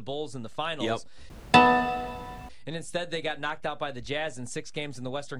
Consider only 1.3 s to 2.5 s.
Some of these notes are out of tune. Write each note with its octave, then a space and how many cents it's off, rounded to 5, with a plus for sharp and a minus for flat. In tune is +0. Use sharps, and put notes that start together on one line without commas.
B3 +0 E5 -30 A5 +10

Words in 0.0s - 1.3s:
Bulls in the finals. Yep.